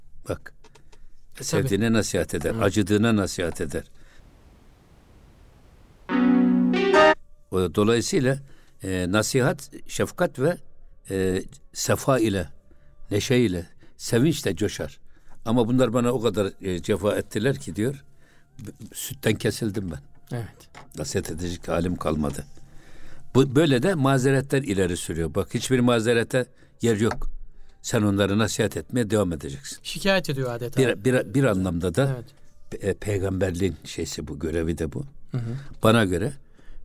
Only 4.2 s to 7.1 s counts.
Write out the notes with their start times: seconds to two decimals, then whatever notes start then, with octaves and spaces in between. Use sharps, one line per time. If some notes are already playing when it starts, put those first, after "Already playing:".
6.09 F#3 B3 C#4
6.73 F#4 G4
6.93 G3 D#4 A5 A#5 A6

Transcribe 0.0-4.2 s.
Bak. Tabii. Sevdiğine nasihat eder. Hı. Acıdığına nasihat eder.